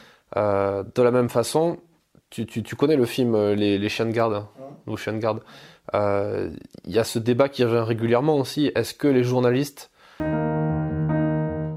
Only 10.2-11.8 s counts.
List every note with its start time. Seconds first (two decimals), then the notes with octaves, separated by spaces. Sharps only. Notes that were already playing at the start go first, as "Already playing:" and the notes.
Already playing: D#2 D#4
10.33 A#3
10.52 D#3
10.70 D#2
10.89 D#2
11.09 A#3 D#4
11.28 D#3
11.47 D#2